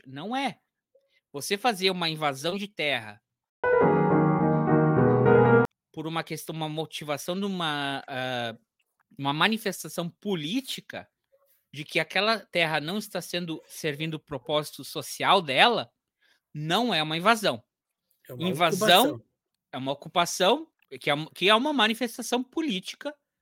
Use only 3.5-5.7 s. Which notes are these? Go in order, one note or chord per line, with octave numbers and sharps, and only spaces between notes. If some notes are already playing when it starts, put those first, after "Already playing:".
B4
A#4
D#3 F#3 A#3 C#4 G#4
D#3 F#3 A#3 C#4
D#3 A#3 D#4
D#3 A#3 D#4 F#4
B2 G#3 B3
B2 G#3 B3 A#4
G#4
A#3 A#4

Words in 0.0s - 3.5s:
Não é. Você fazer uma invasão de terra